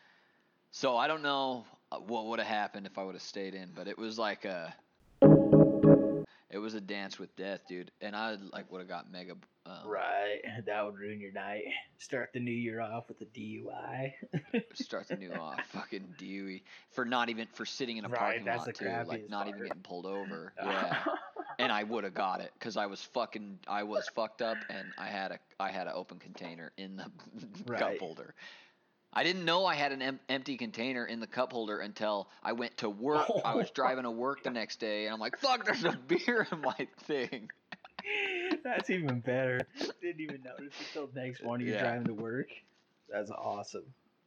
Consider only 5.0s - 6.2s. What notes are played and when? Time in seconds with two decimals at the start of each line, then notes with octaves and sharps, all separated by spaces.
5.22 D#3 G#3 C#4
5.52 D#3 G#3 C#4
5.83 D#3 G#3 C#4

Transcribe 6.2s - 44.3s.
it was a dance with death, dude. And I like would have got mega. Um, Right. That would ruin your night. Start the new year off with a DUI. Start the new off, fucking DUI for not even for sitting in a Right, parking lot too, like not even getting pulled over. Yeah. and I would have got it because I was fucking I was fucked up and I had a I had an open container in the cup Right. holder. I didn't know I had an em- empty container in the cup holder until I went to work. I was driving to work the next day and I'm like, "Fuck, there's a beer in my thing." That's even better. Didn't even notice until the next morning you're Yeah. driving to work. That's awesome.